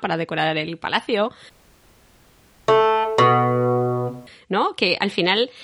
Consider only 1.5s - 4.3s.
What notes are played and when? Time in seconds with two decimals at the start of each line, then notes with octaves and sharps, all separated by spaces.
2.68 A3
3.18 B2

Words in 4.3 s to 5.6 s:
¿no? Que al final